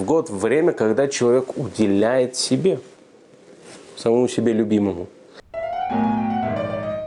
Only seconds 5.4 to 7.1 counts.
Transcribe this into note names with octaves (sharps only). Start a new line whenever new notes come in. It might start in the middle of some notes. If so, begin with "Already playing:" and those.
E5
F5
F#5
G5
B1 A2 F#3 A#3 G#5
G#5
G5
F#5
A#1 G#2 D#3 E5
D5
D5
D#5